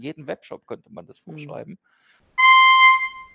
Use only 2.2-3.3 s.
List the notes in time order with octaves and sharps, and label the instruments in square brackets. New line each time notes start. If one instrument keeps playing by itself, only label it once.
[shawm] C6